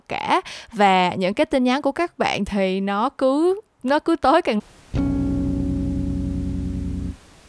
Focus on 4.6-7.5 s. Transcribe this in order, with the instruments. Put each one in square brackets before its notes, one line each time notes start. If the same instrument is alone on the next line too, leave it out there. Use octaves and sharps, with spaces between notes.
[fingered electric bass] F1 B1 A#2 C#4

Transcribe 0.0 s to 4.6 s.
cả và những cái tin nhắn của các bạn thì nó cứ nó cứ tới càng